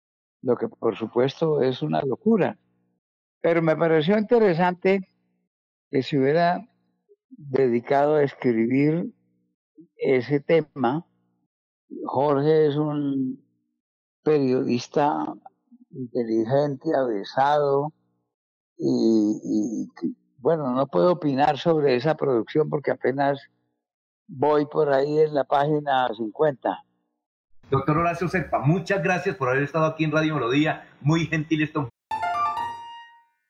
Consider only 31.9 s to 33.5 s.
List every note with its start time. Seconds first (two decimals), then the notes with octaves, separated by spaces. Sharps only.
32.11 A5
32.22 F5
32.34 D6
32.45 A5
32.57 A#5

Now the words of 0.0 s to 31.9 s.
lo que por supuesto es una locura. Pero me pareció interesante que se hubiera dedicado a escribir ese tema. Jorge es un periodista inteligente, avesado, y, bueno, no puedo opinar sobre esa producción porque apenas voy por ahí en la página 50. Doctor Horacio Serpa, muchas gracias por haber estado aquí en Radio Melodía, muy gentil estos